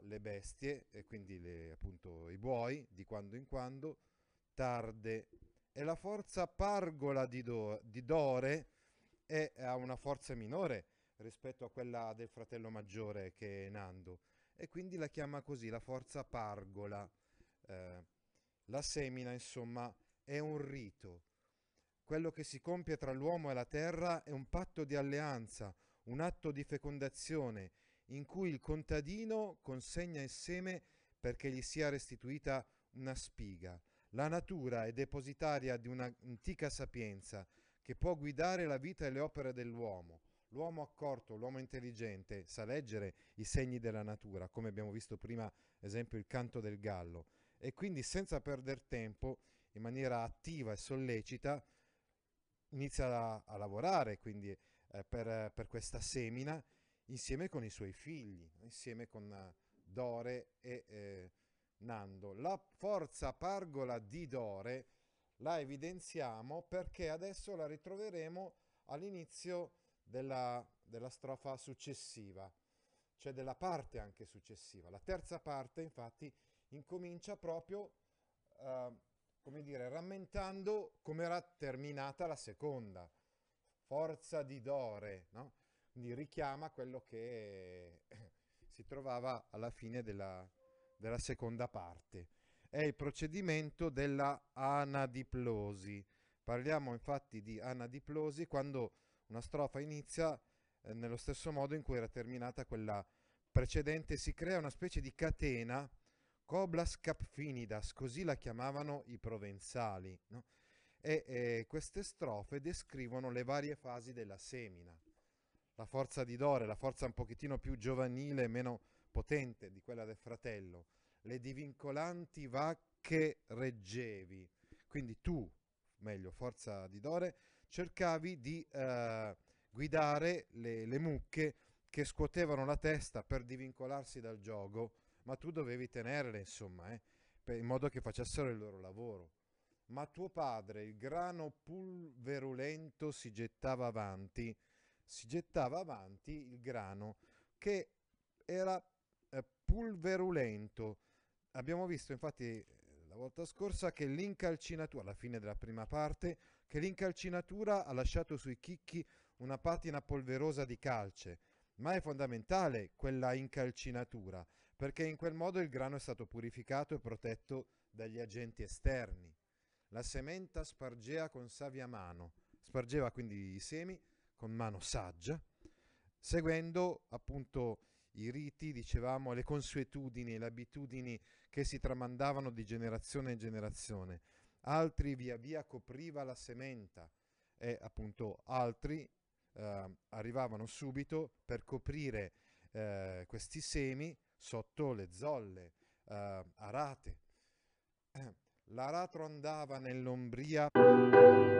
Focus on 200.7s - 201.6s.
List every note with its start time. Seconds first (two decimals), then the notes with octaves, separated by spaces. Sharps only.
200.75 B2 G4 B4
201.13 B2 G4 B4